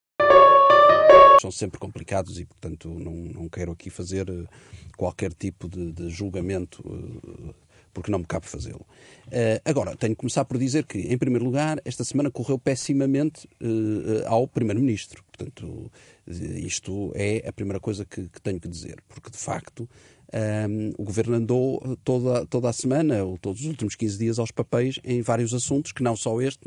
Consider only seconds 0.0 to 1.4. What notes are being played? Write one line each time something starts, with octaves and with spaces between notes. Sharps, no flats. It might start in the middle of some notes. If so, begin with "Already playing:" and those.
D5
C#5
D5
D#5
C#5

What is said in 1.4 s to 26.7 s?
são sempre complicados e, portanto, não, não quero aqui fazer eh, qualquer tipo de, de julgamento uh, porque não me cabe fazê-lo. Uh, agora, tenho que começar por dizer que, em primeiro lugar, esta semana correu pessimamente ao Primeiro-Ministro. Portanto, isto é a primeira coisa que, que tenho que dizer, porque, de facto, um, o Governo andou toda, toda a semana, ou todos os últimos 15 dias, aos papéis em vários assuntos, que não só este,